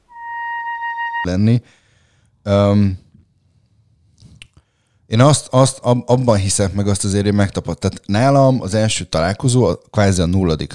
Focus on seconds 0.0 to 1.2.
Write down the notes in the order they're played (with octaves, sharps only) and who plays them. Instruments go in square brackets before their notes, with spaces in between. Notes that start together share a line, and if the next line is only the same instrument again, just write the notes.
[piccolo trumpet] A#5